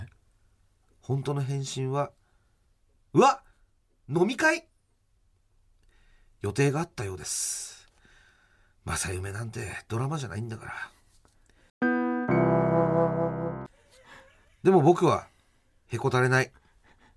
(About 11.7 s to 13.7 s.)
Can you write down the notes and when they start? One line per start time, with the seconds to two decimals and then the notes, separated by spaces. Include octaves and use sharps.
11.82 B3 E4 G6
12.28 C2 E3 F4 C#7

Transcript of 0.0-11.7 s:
本当の返信は、うわ飲み会？予定があったようです。正夢なんてドラマじゃないんだから。